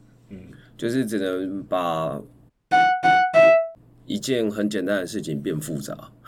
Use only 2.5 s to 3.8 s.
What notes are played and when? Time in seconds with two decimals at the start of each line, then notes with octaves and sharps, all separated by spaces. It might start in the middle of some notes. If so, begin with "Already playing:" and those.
2.72 F#5
3.04 F#5
3.35 E5